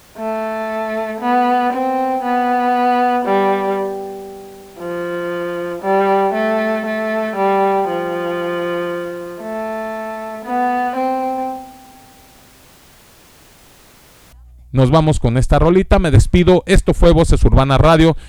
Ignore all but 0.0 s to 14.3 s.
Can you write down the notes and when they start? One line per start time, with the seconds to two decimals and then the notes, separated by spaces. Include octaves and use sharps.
0.18 A3
1.21 B3
1.73 C4
2.23 B3
3.25 G3
4.79 F3
5.82 G3
6.34 A3
6.86 A3
7.36 G3
7.88 F3
9.42 A3
10.45 B3
10.96 C4